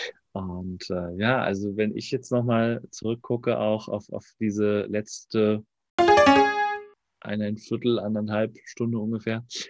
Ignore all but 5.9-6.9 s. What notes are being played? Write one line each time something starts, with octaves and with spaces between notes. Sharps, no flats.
F4
G#4
D5
C#4
G#4